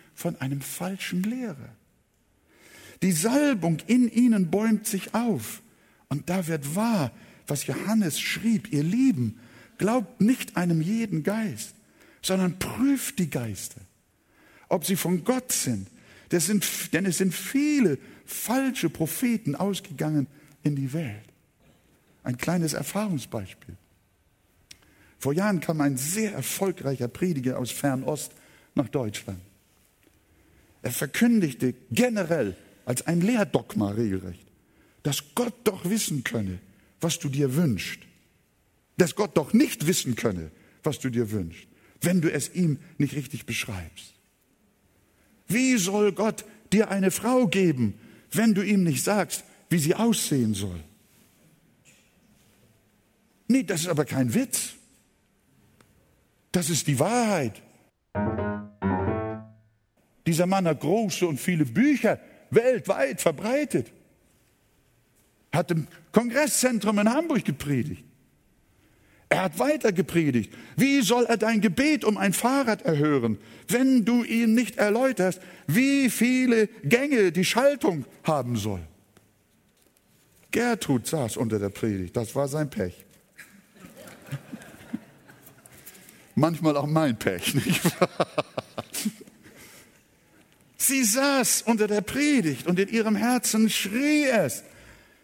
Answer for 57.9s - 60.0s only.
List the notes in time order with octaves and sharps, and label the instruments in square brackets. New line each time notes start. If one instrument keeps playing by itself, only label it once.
[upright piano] G#2 G#3
A2 A3
G#2 G#3
G2 G3
F#2 F#3
G2 G3
A2 A3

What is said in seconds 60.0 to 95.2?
Dieser Mann hat große und viele Bücher weltweit verbreitet. Hat im Kongresszentrum in Hamburg gepredigt. Er hat weiter gepredigt. Wie soll er dein Gebet um ein Fahrrad erhören, wenn du ihm nicht erläuterst, wie viele Gänge die Schaltung haben soll? Gertrud saß unter der Predigt. Das war sein Pech. Manchmal auch mein Pech, nicht wahr? Sie saß unter der Predigt und in ihrem Herzen schrie es.